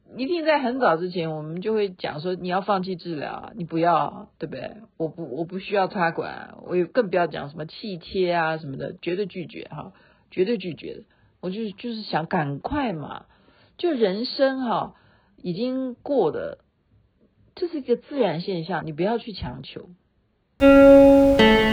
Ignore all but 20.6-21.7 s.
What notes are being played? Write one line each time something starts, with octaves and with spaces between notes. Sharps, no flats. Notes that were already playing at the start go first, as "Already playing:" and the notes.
Already playing: C#4
A3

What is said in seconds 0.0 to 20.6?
一定在很早之前，我们就会讲说，你要放弃治疗，你不要，对不对？我不，我不需要插管，我也更不要讲什么气切啊什么的，绝对拒绝哈，绝对拒绝。我就就是想赶快嘛，就人生哈已经过的，这是一个自然现象，你不要去强求，